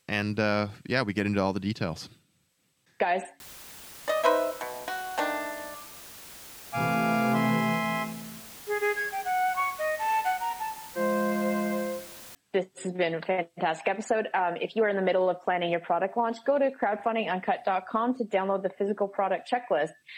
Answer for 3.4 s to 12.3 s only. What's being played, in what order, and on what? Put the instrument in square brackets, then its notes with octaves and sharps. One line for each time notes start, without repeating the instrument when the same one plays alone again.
[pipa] D5 D#5
D#4 B4 C5 E5
B2
F#4
D#3 A3 D4
[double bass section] C3 E3 A3 [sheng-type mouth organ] F5 G#5 D6
[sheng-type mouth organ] E5 G#5 C6
[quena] G#4
G#4
G#6
G5
F#5
C#6
D#5
A5
F#5
A#5
A5
[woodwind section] F3 G#3 C5